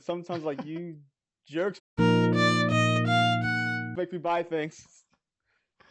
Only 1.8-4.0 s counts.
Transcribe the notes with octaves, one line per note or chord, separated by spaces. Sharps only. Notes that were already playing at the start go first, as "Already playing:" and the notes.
A#2 F3 A#3 D#4 A#4
D5
A#2 F3 A#3 D#4 D#5
F5
A#2 F3 A#3 D#4 F#5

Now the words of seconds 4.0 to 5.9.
make me buy things.